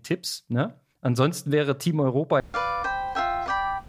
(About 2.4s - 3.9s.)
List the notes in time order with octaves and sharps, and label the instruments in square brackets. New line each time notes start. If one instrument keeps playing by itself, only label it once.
[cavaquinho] B4 D5 F5
C5 G5 B5
F4 A4 E5 G5
B4 D5 G5 B5